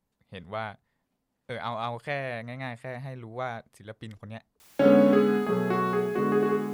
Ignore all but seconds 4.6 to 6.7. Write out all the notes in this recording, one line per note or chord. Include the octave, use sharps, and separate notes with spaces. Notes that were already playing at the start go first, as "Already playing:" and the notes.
D3 G#3 B3 C#4 C#5
G#4
B2 F#3 A3 G#4
F#4
G#4
D3 G#3 B3 F#4
G#4
F#4
G#4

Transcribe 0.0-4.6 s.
เห็นว่าเออเอาเอาแค่ ง่าย ๆ แค่ให้รู้ว่าศิลปินคนเนี้ย